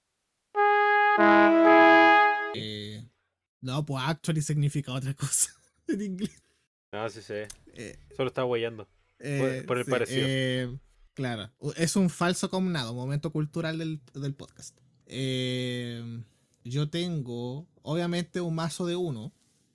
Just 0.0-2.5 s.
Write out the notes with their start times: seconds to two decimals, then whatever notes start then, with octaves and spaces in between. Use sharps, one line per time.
0.57 G#4
1.18 G#3 E4
1.66 G#4